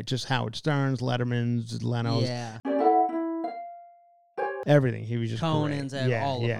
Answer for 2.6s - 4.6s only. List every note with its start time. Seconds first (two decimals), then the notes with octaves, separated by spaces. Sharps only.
2.65 C#4 G4 D5
2.79 E4 A4 E5 F#5
3.09 E4
3.44 F5
4.37 G4 C5 C#5 G#5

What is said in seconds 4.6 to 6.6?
everything. He was just Conan's, great. ev- yeah, all of yeah.